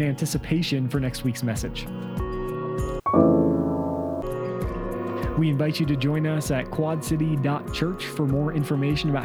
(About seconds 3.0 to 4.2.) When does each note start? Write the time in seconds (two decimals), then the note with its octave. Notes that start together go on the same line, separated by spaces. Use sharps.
3.06 C#6
3.14 F2 C#3 E3 A3 D6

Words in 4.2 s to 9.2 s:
We invite you to join us at quadcity.church for more information about